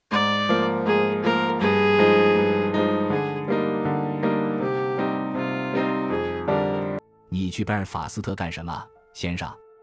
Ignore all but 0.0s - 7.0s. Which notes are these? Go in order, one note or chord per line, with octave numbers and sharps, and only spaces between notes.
G#2 D5
F3 A#3
G#2 G#4
F3 A#3 A#4
G2 G#4
F3 G#3 D#4
G2
F3 G#3 D#4
D3 G#4
G3 A#3 D#4
D3
G3 A#3 D#4
C3 G4
G3 C4 D#4
C3 F4
G3 C4 D#4
F2 G#4
D3 G3 D4 A#4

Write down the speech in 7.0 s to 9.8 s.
：“你去贝尔法斯特干什么，先生？